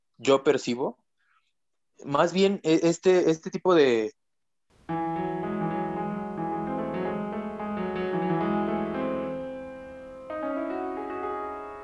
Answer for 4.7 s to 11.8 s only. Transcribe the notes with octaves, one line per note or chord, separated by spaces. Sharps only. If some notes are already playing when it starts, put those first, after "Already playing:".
E3
F#3
G#3
E3
F#3
G#3
F#3
E3
G#3
C4
A3
F#3
G#3
A3
G#3
F#3
F#3
E3
F#3
E3
G#3
A3
C4
D#4
C#4
E4
F#4
G#4
F#4
G#4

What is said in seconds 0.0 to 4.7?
yo percibo. Más bien, e, este, este tipo de